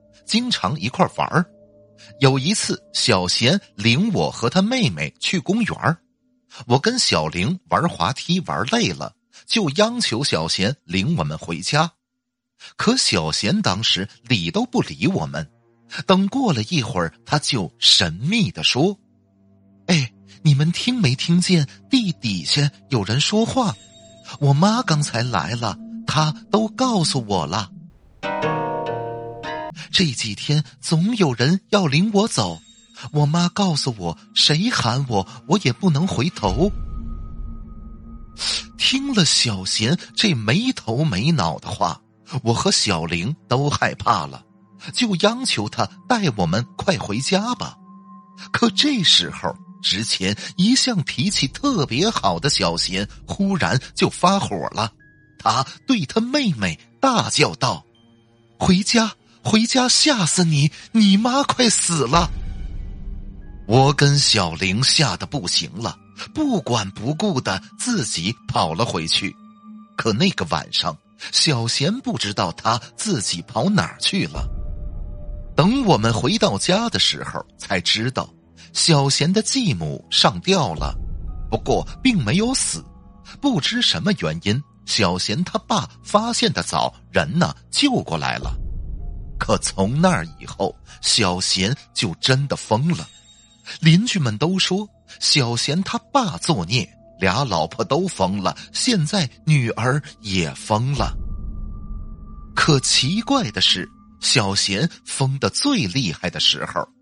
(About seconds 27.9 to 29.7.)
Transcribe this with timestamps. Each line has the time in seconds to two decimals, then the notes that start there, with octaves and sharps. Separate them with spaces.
28.23 G3 C4 D#4 B4 E5 F#5
28.42 B2 D#3 G#3 A#3 C#5
28.86 A#2
29.43 D#4 F4 G#4 A#5 B5